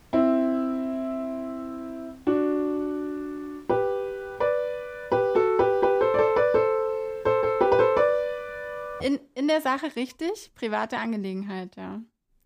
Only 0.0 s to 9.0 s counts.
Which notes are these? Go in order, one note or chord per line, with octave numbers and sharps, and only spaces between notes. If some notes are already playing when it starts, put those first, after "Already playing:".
C4 E4
D4 F#4
G4 B4
B4 D5
G4 B4
F#4 A4
G4 B4
G4 B4
A4 C5
D5
A4 C5
B4 D5
A4 C5
A4 C5
A4 C5
G4 B4
B4
A4 C5
B4 D5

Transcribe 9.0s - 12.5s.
in, in der Sache richtig, private Angelegenheit, ja.